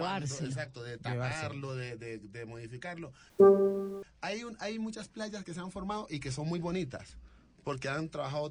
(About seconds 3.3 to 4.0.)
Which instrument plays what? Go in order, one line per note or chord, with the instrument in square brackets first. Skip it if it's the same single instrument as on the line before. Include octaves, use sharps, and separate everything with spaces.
[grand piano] G3 [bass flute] G4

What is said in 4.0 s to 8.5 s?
Hay, un, hay muchas playas que se han formado y que son muy bonitas porque han trabajado